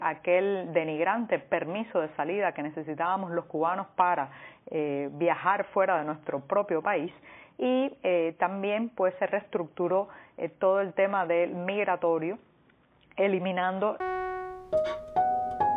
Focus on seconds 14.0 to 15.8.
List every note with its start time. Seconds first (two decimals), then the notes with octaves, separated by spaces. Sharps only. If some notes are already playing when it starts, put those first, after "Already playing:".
Already playing: F#4
14.73 D#5
15.16 F#5
15.60 G#5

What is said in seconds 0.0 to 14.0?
aquel denigrante permiso de salida que necesitábamos los cubanos para eh, viajar fuera de nuestro propio país. Y también pues se reestructuró todo el tema del migratorio eliminando